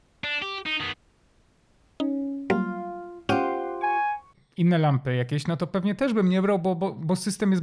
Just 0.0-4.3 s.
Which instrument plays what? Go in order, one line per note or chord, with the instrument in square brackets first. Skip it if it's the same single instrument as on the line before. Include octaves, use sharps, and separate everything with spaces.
[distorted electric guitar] D4
G4
D#4
D#3 B3
[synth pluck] C#4 [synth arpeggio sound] D#4
[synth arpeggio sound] F#3 G3 A#3 [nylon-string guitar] F4 [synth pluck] F5
[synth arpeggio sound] C#4 F6 D#7 [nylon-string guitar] F4 G4 [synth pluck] C5 F#5 C6
[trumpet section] G#5 [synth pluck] C#6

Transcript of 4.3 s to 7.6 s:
inne lampy jakieś, no to pewnie też bym nie brał, bo, bo, bo system jest